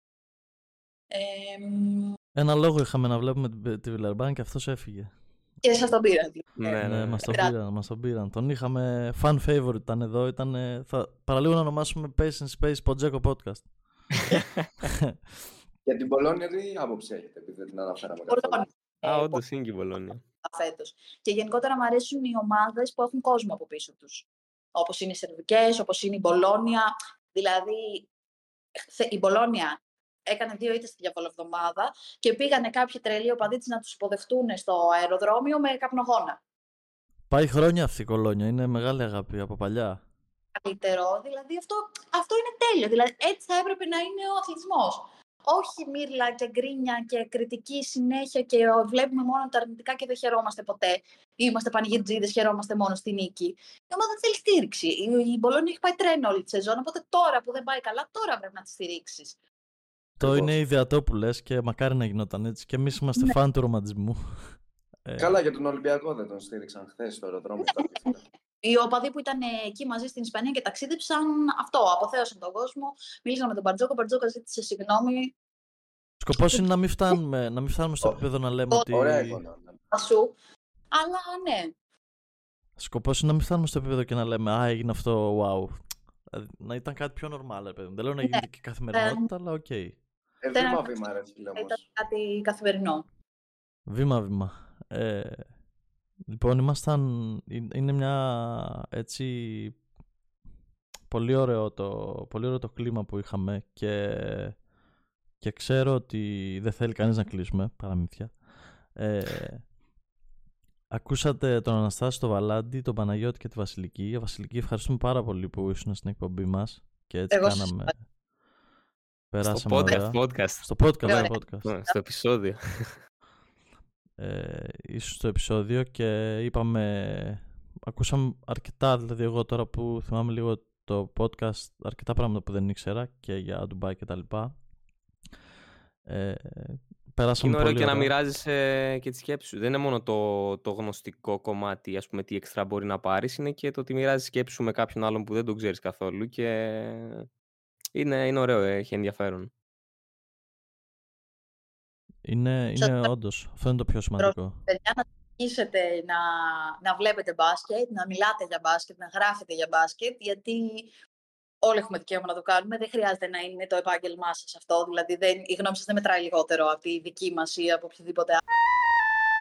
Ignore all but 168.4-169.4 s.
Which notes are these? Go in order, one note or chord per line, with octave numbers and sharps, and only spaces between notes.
A#5
B5
A#5
A5